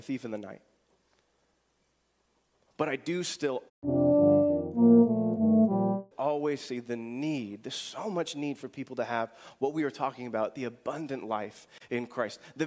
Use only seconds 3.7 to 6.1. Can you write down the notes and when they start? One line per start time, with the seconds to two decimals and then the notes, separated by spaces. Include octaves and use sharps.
3.85 F2 C3 F3 D4
4.15 G2 D3 F3
4.46 F2 D#3
4.76 A2 F3 A#3
5.06 A#2 F3 A3
5.37 G2 D#3 A3
5.67 A#2 F3 G3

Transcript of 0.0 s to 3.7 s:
a thief in the night. But I do still